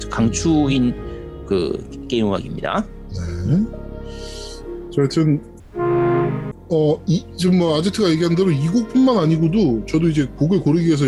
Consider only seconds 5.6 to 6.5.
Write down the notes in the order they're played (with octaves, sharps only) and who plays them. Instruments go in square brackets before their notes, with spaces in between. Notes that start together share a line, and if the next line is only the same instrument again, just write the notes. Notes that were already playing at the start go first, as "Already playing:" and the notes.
[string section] C3 D#3 G#3 [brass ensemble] F4